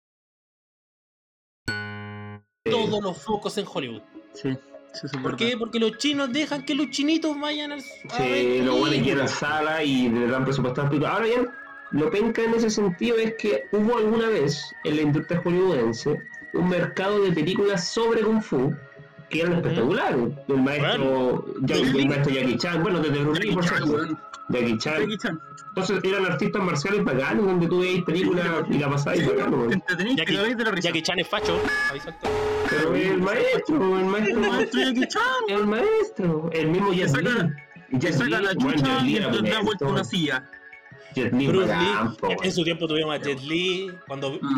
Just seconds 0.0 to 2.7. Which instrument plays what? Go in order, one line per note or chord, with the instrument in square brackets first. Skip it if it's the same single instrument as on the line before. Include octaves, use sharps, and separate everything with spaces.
[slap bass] G#2 [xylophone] F#6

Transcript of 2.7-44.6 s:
Todos los focos en Hollywood. Sí, ¿Por qué? Porque los chinos dejan que los chinitos vayan al. Sí, los buenos llenan sala y le dan presupuesto. Ahora bien, lo penca en ese sentido es que hubo alguna vez en la industria hollywoodense un mercado de películas sobre Kung Fu que eran espectaculares. El maestro, Jackie- el maestro Jackie Chan, bueno, desde Bruce Lee, por Jackie Chan, cierto. Jackie Chan. Jackie Chan. Entonces eran artistas marciales bacanos donde tú veías películas y la bacano, weón. entretenís, te Jackie. Jackie Chan es facho. Pero el maestro, el maestro, El maestro Jackie Chan. el maestro, el mismo Que Jet saca- la bueno, chucha y da vuelta una silla. Jet Li Bruce Lee, po, en, su tiempo tuvimos a Jet Li, cuando, Mm.